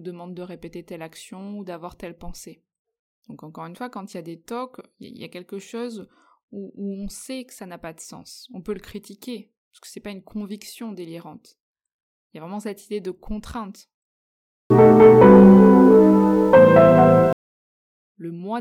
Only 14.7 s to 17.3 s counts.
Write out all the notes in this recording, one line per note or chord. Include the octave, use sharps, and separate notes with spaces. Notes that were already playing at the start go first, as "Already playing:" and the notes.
Already playing: B2 A3 D#4 F#4 G4
A4
A4
G3 C4 F#4 A4 B4
G3 D#4 A4
A2 E3 G3 B3 C5
E5
F#5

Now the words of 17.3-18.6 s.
Le moi